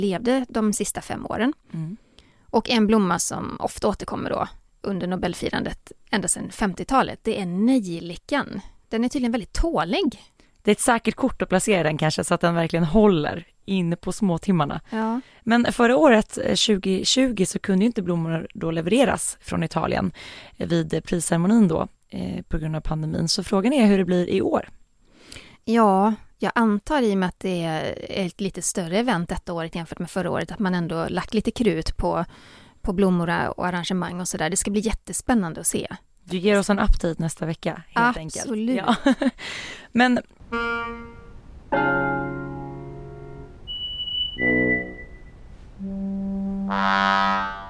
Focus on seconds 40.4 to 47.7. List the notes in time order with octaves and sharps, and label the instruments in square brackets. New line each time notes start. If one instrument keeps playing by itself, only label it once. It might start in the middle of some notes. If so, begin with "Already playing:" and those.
[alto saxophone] A#3
[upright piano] C#3 F#3 [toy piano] D#4 C#5 [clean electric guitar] F4 F5 G#5
[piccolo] F#7
[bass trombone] B1 [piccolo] B6
[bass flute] G3
[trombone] G2